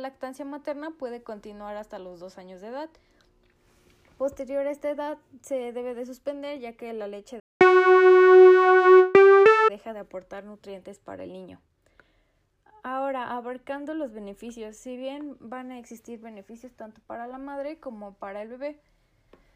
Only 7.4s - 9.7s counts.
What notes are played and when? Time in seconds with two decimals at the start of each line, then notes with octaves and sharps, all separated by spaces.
7.61 F#4
9.15 G4
9.46 A4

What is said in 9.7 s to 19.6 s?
deja de aportar nutrientes para el niño. Ahora, abarcando los beneficios, si bien van a existir beneficios tanto para la madre como para el bebé,